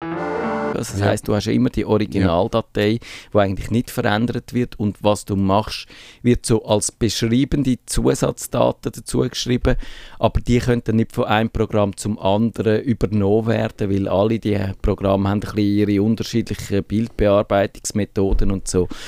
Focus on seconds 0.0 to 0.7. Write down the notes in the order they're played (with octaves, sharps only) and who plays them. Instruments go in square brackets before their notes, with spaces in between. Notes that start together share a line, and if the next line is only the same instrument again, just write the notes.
[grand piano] E3
[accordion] F2 D3 G3 D4 [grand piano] F3
[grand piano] A#3
A3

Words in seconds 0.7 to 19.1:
Also das Ja. heißt, du hast ja immer die Originaldatei, die eigentlich nicht verändert wird und was du machst, wird so als beschreibende Zusatzdaten dazu geschrieben, aber die können dann nicht von einem Programm zum anderen übernommen werden, weil alle die Programme haben ein bisschen ihre unterschiedlichen Bildbearbeitungsmethoden und so.